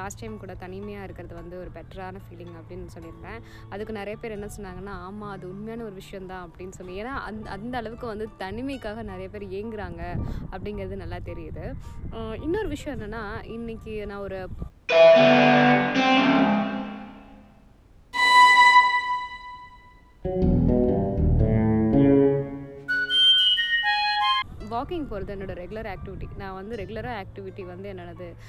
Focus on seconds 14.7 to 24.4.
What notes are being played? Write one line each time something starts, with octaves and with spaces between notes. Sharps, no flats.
B4 E5
D3 B3
C4
G#2 C#3
B5
F#3
E1
B2
G2
D#1
A2
C#3
F#6
G7
F#7
A#6
G#5
C6